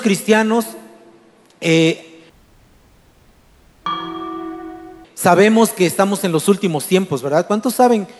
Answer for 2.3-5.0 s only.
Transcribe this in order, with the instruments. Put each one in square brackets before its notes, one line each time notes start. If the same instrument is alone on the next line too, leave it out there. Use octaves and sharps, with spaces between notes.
[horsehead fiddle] E4 F#4 [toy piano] D6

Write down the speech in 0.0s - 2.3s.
cristianos eh,